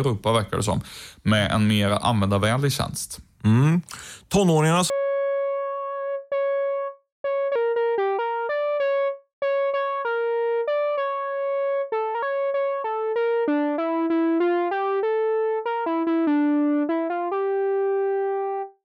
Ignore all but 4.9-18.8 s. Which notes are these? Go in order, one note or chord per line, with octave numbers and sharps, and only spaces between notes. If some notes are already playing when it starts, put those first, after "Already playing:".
Already playing: C#5
C#5
C#5
C#5
A#4
A#4
G4
A#4
D5
C#5
C#5
C#5
A#4
D5
C#5
A4
A#4
C#5
C#5
A4
A#4
D4
E4
E4
F4
G4
A4
A#4
E4
E4
D4
E4
F4
G4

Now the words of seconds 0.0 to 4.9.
Europa verkar det som, med en mer användarvänlig tjänst. Mm. Tonåringarnas